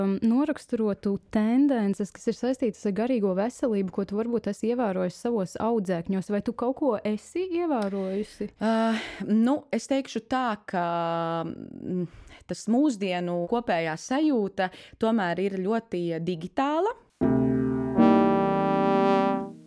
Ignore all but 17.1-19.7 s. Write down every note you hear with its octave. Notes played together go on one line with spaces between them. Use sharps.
D2 C3
E3 G3 A#3 D#4